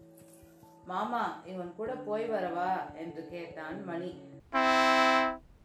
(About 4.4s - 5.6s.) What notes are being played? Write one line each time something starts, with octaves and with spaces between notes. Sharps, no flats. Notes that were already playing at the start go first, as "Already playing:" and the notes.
C4 E4